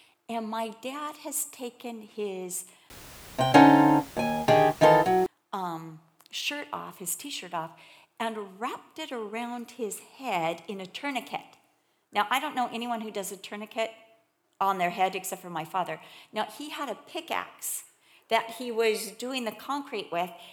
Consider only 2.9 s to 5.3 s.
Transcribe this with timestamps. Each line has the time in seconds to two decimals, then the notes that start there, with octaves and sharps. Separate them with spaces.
3.38 C3 G5
3.54 D3 C#4 D#4 A4 C5 F5
4.17 D#2 G#5
4.48 D3 D#3 G4 G#4
4.81 D#3 E3 D#4 F4 A4
5.06 F#3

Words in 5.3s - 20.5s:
um, shirt off, his t shirt off, and wrapped it around his head in a tourniquet. Now, I don't know anyone who does a tourniquet on their head except for my father. Now, he had a pickaxe that he was doing the concrete with,